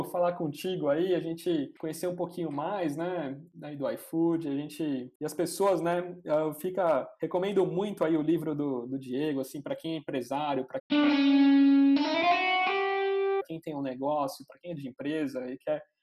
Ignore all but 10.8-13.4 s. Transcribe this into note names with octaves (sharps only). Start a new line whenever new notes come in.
D4
C4
C#4
D4
D#4
E4
F4
F#4
G4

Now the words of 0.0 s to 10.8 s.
Falar contigo aí, a gente conhecer um pouquinho mais, né, aí do iFood, a gente e as pessoas, né, fica recomendo muito aí o livro do, do Diego, assim, para quem é empresário, para